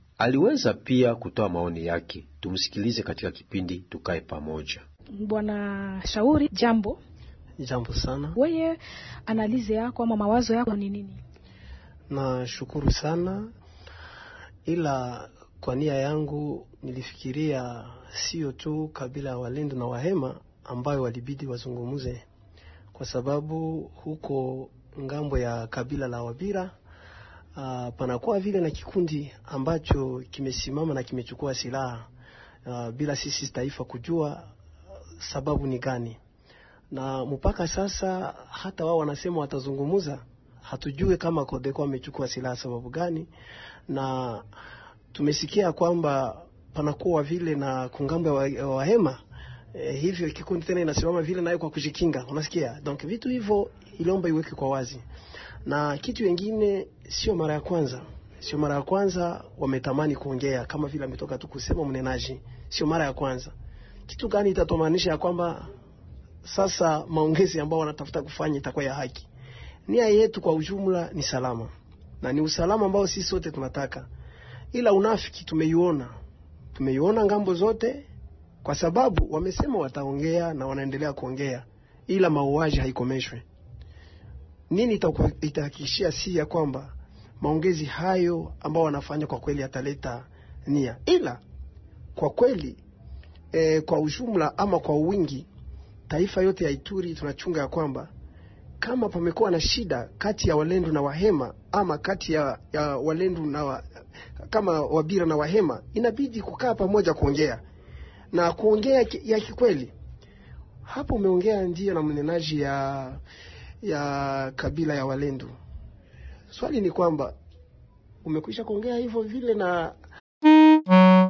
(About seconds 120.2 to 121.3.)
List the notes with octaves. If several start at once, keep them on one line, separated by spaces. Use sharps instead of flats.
D#4
F#3